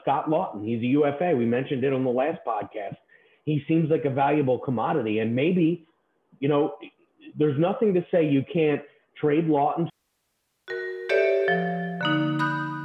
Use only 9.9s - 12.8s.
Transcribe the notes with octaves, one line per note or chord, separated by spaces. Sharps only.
F#4 A#4
G4 A4 B4 C#5 D5 E5
F3
D3 A#3 D#4
B5 D#6 F#6 G6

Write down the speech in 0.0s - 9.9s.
Scott Laughton. He's a UFA. We mentioned it on the last podcast. He seems like a valuable commodity, and maybe you know, there's nothing to say you can't trade Laughton